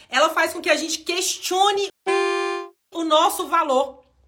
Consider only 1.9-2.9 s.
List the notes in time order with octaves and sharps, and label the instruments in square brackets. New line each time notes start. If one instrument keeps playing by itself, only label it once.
[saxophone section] F4 G4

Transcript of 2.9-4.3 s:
o nosso valor.